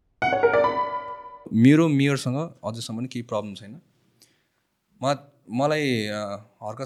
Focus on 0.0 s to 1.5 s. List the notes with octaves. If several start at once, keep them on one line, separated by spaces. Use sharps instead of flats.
F#5
C#5
A#4
D5
B5